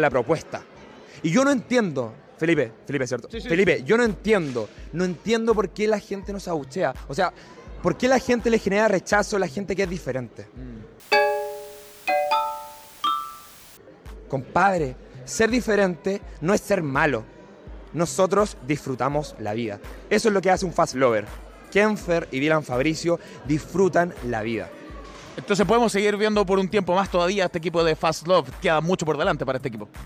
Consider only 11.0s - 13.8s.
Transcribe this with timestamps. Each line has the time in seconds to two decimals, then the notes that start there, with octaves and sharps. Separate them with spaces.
11.12 G#4 D5 G#5 G#6
12.08 D5 F#5 D#7
12.31 A5 D#6 E6
13.04 D6 E6